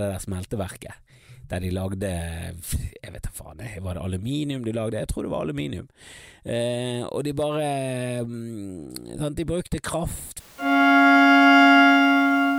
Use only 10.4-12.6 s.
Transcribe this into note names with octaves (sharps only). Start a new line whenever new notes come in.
C#4 F5